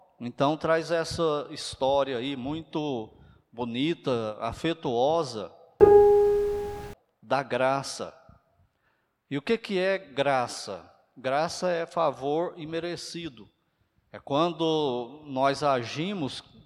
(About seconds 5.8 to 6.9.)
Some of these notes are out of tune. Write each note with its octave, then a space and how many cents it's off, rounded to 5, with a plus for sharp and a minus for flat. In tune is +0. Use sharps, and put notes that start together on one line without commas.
G#4 -20